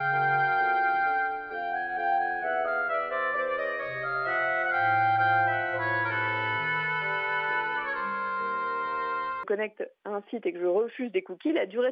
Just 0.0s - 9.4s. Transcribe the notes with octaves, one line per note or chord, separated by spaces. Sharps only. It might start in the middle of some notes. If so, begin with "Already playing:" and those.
Already playing: C#3 F5 G5
F#2
F2
D3
F2 F5 G5
F#5 G#5
F#5
F2 F5 G5
F#5 G#5
E2 E5 F#5
D#5 F5
E2 D5 E5
C5 D5
E2 C5 D5
D5
C#5 D#5
C3 C#5 D#5
D#5 F5
F3 E5 F#5
F#5
A2 F5 G5
F3 F5 G5
E5 F#5
A2
C5
B4 C#5
A#4
C3 A4 B4
D#3
G3
C#2
D5
C#5
G3 A#4 C5
D#2
D#2